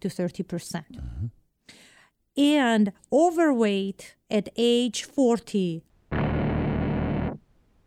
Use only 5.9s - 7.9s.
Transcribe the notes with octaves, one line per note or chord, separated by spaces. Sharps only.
D#1 D2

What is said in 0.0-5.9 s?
to 30%. percent mm-hmm. And overweight at age 40